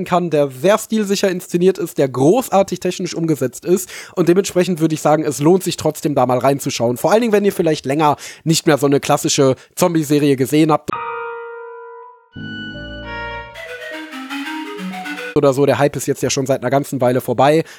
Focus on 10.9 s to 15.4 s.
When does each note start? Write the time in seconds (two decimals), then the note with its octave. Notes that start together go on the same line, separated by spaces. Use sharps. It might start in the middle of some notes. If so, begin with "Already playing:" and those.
10.93 A#4 B4 A#5 D6 D#6
12.36 G#1 G#2 D#3 A3 F#6
12.74 A#1 D5
13.05 A#4 C#5
13.56 E5
13.68 B4
13.80 D#5
13.92 D#4
14.12 C4
14.30 C#4
14.45 D#4
14.66 G#4
14.78 F#3
14.92 F#5
15.05 D4
15.17 B4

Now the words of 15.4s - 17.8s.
oder so. Der Hype ist jetzt ja schon seit einer ganzen Weile vorbei.